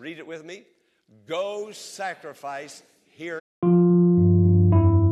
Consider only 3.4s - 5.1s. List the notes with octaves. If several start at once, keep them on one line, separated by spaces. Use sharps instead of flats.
F3 F4
F3
G2
G2
F2 E4